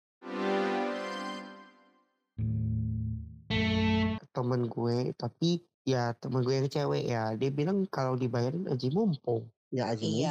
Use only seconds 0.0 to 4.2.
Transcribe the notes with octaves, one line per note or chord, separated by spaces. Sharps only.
G3 B3 C4 D4 F4 G4
C6 G6
D#2 A2
A#1 F#2 A3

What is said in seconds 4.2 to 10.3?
temen gue tapi ya temen gue yang cewek ya dia bilang kalau dibayarin aja mumpung. ya aja Iya.